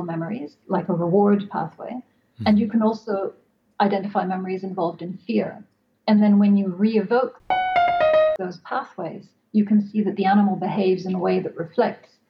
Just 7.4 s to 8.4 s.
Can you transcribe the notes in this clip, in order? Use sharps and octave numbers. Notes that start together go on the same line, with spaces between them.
F#5
F5
F5
D#5
D#5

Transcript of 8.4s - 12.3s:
those pathways, you can see that the animal behaves in a way that reflects